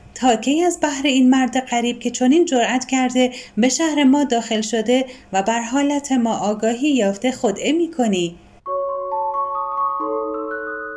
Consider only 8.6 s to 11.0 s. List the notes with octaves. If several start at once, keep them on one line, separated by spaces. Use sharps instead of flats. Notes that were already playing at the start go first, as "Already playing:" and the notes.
F#4 C#5 C#6
C6
A5
C#6
D#6
D#6
C#6
D#4 A4 C#5 C6
E6
F#6
D#6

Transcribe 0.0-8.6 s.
تا کی از بحر این مرد غریب که چنین جرأت کرده به شهر ما داخل شده و بر حالت ما آگاهی یافته خودعه می کنی